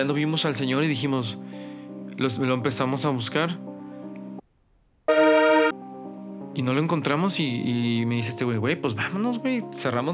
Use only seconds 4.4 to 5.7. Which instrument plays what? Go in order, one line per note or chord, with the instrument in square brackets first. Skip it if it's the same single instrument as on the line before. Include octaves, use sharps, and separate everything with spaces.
[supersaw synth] D#4 A#4 [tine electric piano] D#5